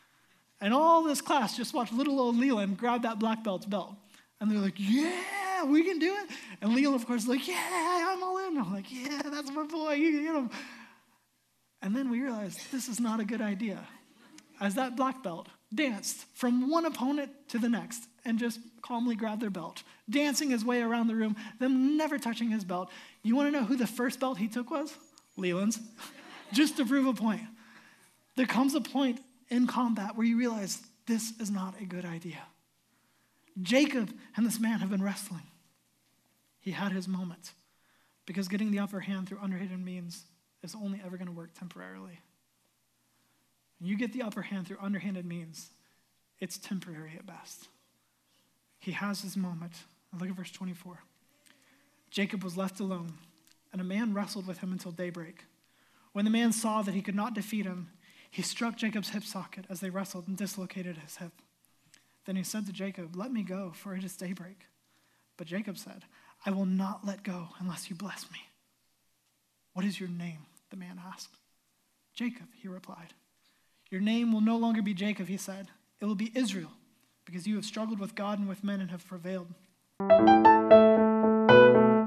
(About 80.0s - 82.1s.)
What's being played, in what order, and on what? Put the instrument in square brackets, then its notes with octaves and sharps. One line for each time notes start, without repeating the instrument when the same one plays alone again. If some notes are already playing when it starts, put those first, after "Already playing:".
Already playing: [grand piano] G3
E5
A2
G5
A3 A5
A3 E5
A3
A3
B2 B4
A3